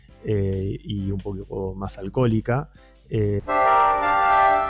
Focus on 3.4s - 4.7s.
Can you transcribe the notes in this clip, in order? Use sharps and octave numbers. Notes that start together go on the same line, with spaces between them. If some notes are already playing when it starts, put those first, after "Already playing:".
D4 G4 C5 E5
A#4 D5
D4 G4 F5 A5
F5
E5 G5